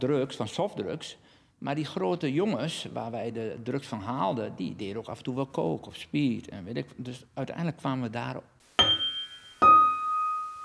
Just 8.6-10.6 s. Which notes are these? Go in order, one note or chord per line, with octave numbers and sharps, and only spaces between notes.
G7
D#6